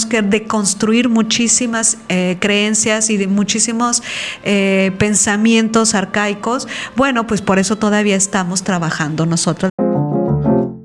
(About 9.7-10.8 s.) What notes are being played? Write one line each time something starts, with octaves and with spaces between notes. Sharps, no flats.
F3 G#3 C4
D3
F3 G#3 C#4
D2
C3 F3 A3 C#4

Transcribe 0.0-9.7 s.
que deconstruir muchísimas eh, creencias y de muchísimos eh, pensamientos arcaicos, bueno, pues por eso todavía estamos trabajando nosotras